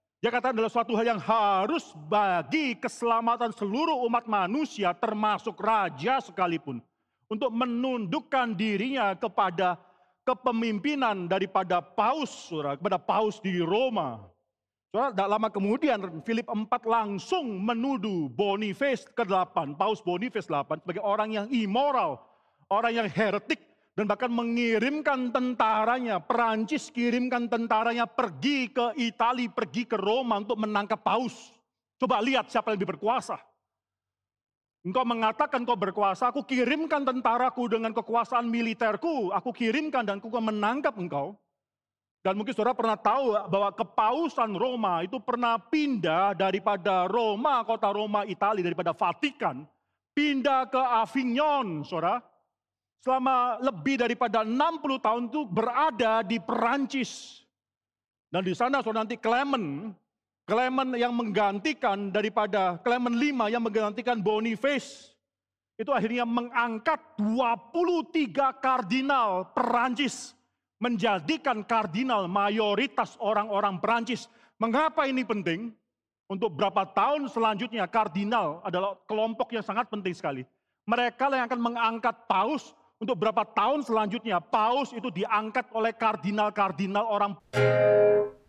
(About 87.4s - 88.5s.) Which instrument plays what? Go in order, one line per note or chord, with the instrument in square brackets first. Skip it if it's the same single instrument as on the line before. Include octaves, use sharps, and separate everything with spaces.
[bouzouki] B2 D#3 G#3 C4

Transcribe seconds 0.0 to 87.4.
Dia katakan adalah suatu hal yang harus bagi keselamatan seluruh umat manusia termasuk raja sekalipun. Untuk menundukkan dirinya kepada kepemimpinan daripada paus, kepada paus di Roma. Saudara, tidak lama kemudian Philip IV langsung menuduh Boniface ke-8, Paus Boniface 8 sebagai orang yang immoral, orang yang heretik dan bahkan mengirimkan tentaranya, Perancis kirimkan tentaranya pergi ke Italia, pergi ke Roma untuk menangkap paus. Coba lihat siapa yang lebih berkuasa. Engkau mengatakan kau berkuasa, aku kirimkan tentaraku dengan kekuasaan militerku, aku kirimkan dan aku menangkap engkau. Dan mungkin saudara pernah tahu bahwa kepausan Roma itu pernah pindah daripada Roma, kota Roma, Italia, daripada Vatikan, pindah ke Avignon, saudara selama lebih daripada 60 tahun itu berada di Perancis. Dan di sana saudara nanti Clement, Clement yang menggantikan daripada Clement V yang menggantikan Boniface itu akhirnya mengangkat 23 kardinal Perancis menjadikan kardinal mayoritas orang-orang Perancis. Mengapa ini penting? Untuk berapa tahun selanjutnya kardinal adalah kelompok yang sangat penting sekali. Mereka yang akan mengangkat paus untuk berapa tahun selanjutnya paus itu diangkat oleh kardinal-kardinal orang